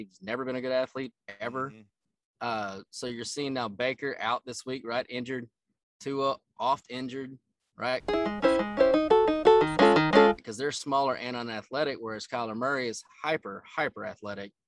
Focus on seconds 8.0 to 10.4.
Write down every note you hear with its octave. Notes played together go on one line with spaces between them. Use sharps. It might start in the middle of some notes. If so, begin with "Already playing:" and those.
E4 G#4
G#3
C#4 E4 G4 C5
G#3
C#4 E4 G4 C5
D#4
F#4 A4
D#4
F#4 A4
D#3
G#3 C#4 F4 A4
D#3
G#3 C#4 F4 A4